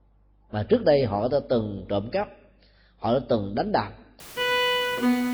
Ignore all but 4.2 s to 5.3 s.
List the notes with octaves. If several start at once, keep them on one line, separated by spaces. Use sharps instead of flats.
B4
B3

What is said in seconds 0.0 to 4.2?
mà trước đây họ đã từng trộm cắp, họ đã từng đánh đập